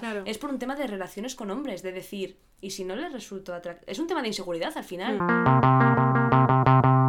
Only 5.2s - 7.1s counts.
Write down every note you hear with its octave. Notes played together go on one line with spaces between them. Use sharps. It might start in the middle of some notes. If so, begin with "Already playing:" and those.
Already playing: F3
A#3
C3
C3
A#3
C3
A#3
C3
C3
C3
C3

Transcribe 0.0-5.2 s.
Claro. Es por un tema de relaciones con hombres, de decir, y si no les resulto atractivo... Es un tema de inseguridad al final, Mm.